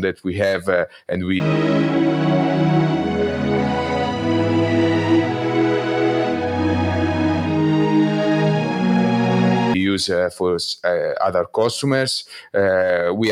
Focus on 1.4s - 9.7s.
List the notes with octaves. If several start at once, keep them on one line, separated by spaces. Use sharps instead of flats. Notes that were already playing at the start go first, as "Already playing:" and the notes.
Already playing: D#3 G#3 C#4 E4 D#5 E5
D#3 F#3 C#4 E4 F#5
E2 C#3 G#3 B3
B5
G#2 E3 B3 E4 B5
A#5
B2 G#3 B3 E4 F#5
F#5
F#2 E3 B3 D#4 G#5
G#5
D#3 G#3 D#4 A#5
G#5
B2 F#3 A#3 G#5
A#5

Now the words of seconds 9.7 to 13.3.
use for other customers. we